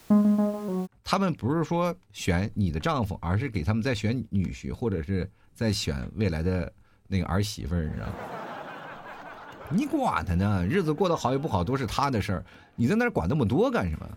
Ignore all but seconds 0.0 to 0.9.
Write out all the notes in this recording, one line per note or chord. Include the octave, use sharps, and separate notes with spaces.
G#3
G#3
G#3
G#3
F#3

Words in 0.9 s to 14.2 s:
他们不是说选你的丈夫，而是给他们在选女婿，或者是在选未来的那个儿媳妇儿，你知道吗？你管他呢？日子过得好与不好都是他的事儿，你在那管那么多干什么？